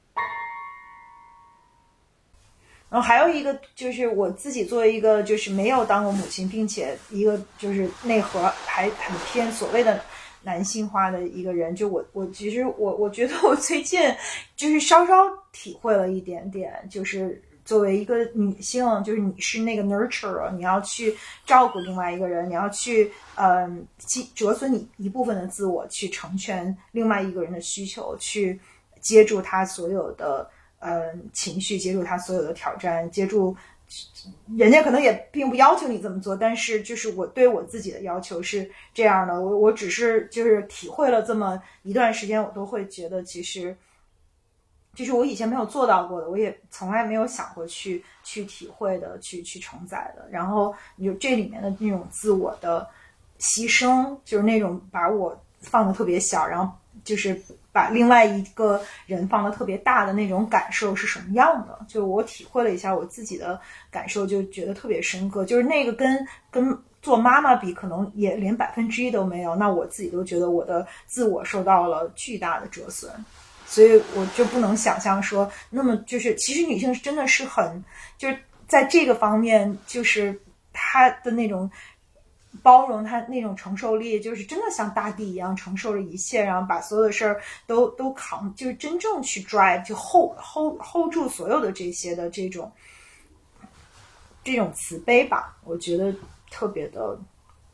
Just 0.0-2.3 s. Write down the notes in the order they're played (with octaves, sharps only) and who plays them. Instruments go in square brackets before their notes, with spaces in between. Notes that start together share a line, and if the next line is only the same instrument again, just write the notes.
[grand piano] A#5 B5 C#6 A6 A#6 C7